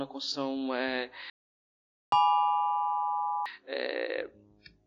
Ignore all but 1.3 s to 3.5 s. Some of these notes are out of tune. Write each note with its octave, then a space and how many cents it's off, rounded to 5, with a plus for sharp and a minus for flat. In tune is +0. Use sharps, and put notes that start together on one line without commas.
G#5 +0 B5 +0 D6 +0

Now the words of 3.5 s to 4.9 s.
é,